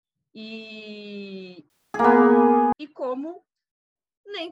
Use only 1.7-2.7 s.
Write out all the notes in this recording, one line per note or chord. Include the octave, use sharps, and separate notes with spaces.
G#4
A#3
B3